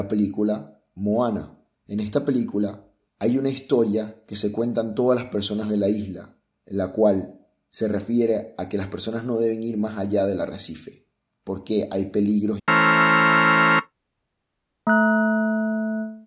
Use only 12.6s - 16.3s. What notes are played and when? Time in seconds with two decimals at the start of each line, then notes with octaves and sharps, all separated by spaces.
12.68 E3 A3 C#4 C5 A#5 F6
14.87 A3 F#6